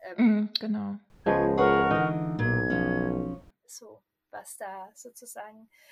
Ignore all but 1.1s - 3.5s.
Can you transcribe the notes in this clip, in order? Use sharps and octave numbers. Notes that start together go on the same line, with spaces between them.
C#2 F3 G#3 B3 C#6 G#6
G#4 A#4 B4 C#5 F#5 C#6
D3 E3 D#4
B1 A#2 G#6
F3 C#4